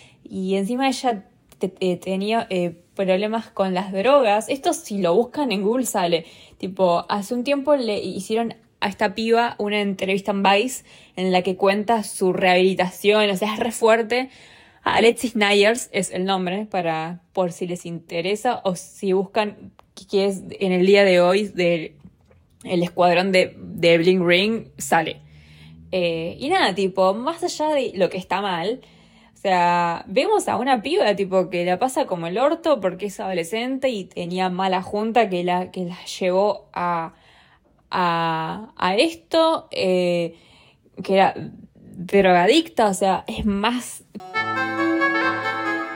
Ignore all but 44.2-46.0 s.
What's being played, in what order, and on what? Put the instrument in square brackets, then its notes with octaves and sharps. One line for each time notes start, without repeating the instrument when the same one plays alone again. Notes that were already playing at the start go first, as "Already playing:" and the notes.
Already playing: [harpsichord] F#3
[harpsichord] A2 [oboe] A4
[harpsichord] C4 [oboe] C5
[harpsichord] E4 [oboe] C#5
[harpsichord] F#3 [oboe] C#5
[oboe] A4
[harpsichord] A2 [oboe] C5
[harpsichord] C4 [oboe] A4
[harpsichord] E4 [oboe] G#4